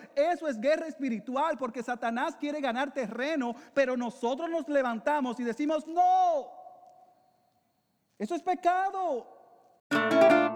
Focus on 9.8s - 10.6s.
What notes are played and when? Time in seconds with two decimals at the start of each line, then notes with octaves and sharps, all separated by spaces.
9.91 A#2 A3 D4
10.11 C#4 E4
10.21 G4
10.30 D4 F4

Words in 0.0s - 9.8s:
Eso es guerra espiritual porque Satanás quiere ganar terreno, pero nosotros nos levantamos y decimos, no, eso es pecado.